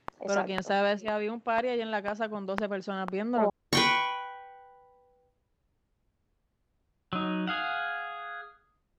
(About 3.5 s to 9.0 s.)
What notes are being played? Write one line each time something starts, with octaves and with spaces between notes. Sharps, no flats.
B4 G5 C#6
F#3 D#4
G#4 F5 F#5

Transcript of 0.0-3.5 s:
Pero quién sabe si había un par ahí en la casa con 12 personas viendo,